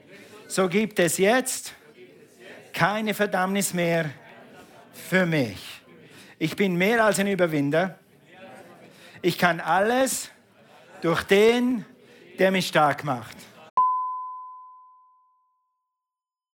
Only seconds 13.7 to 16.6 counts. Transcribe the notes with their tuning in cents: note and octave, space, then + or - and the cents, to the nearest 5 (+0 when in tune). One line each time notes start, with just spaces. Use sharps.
B5 +40